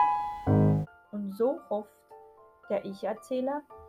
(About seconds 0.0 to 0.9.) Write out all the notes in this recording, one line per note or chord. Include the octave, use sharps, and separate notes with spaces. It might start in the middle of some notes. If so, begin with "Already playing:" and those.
Already playing: G#5 B5
G#1 G#2 D#3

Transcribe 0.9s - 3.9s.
und so hofft der Ich-Erzähler,